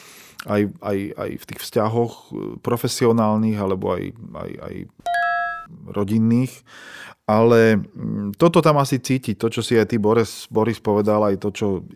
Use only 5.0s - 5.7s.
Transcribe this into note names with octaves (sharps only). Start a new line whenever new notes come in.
F5
G#6
E6